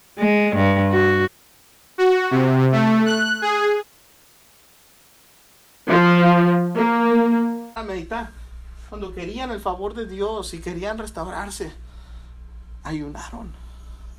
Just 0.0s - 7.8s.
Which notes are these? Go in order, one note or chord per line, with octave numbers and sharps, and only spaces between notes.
G#3
G2
F#4
F#4
C3
A3
F#6
G#4
F3
A#3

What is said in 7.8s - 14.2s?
a meditar. Cuando querían el favor de Dios y querían restaurarse, ayunaron.